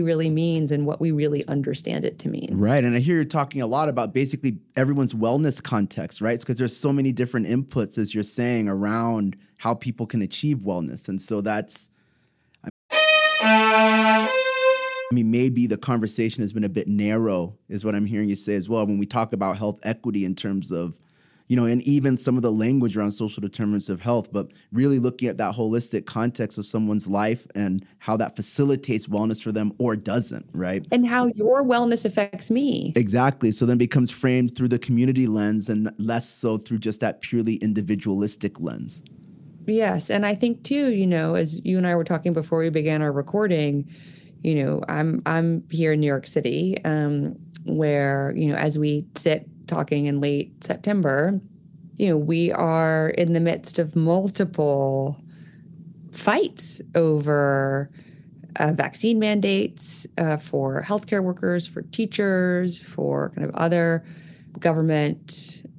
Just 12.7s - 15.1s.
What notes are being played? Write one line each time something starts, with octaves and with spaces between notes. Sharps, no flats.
D#5
A3
C5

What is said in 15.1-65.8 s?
mean maybe the conversation has been a bit narrow is what i'm hearing you say as well when we talk about health equity in terms of you know, and even some of the language around social determinants of health, but really looking at that holistic context of someone's life and how that facilitates wellness for them or doesn't, right? And how your wellness affects me. Exactly. So then becomes framed through the community lens and less so through just that purely individualistic lens. Yes. And I think too, you know, as you and I were talking before we began our recording, you know, I'm I'm here in New York City, um, where, you know, as we sit talking in late September, you know, we are in the midst of multiple fights over uh, vaccine mandates uh, for healthcare workers, for teachers, for kind of other government